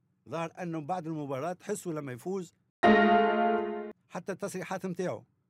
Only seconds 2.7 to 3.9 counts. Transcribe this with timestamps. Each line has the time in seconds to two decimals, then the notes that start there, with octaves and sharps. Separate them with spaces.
2.83 G#3 A3 F4 A#6